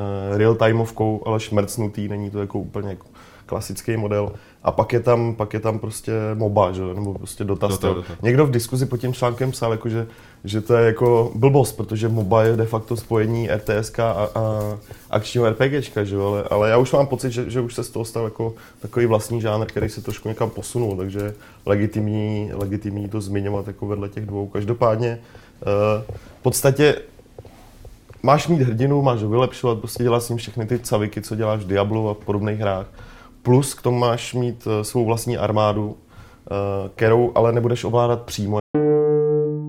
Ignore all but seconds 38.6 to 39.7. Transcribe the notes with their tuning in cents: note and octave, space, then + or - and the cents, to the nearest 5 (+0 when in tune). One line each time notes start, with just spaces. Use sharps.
D3 +35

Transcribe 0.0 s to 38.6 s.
uh, real-timeovkou, ale šmrcnutý, není to jako úplně jako klasický model. A pak je tam, pak je tam prostě MOBA, že? nebo prostě Dota, Dota, Dota. Někdo v diskuzi pod tím článkem psal, jako, že, že to je jako blbost, protože MOBA je de facto spojení RTS a, a akčního RPGčka, že? Ale, ale já už mám pocit, že, že už se z toho stal jako takový vlastní žánr, který se trošku někam posunul, takže legitimní, legitimní to zmiňovat jako vedle těch dvou. Každopádně uh, v podstatě máš mít hrdinu, máš ho vylepšovat, prostě dělat s ním všechny ty caviky, co děláš v Diablu a v podobných hrách Plus k tomu máš mít eh, svou vlastní armádu, eh, kterou ale nebudeš ovládat přímo,